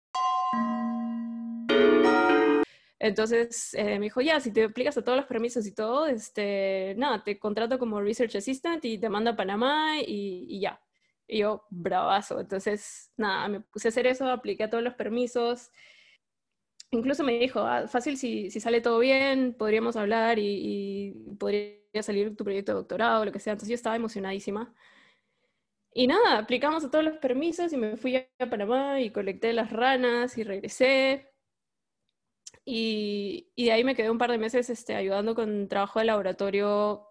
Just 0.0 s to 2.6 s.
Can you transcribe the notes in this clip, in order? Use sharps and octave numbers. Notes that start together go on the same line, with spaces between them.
F#5 C6
A#3
B3 D#4 F4 G#4 A4 C#5
F4 F#5 A#5 D#6 F6
D4 E4 F#4 A4